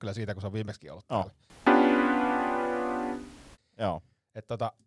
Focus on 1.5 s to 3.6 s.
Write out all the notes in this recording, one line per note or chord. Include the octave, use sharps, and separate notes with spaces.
B3 C#4 D4 F4 G4 B4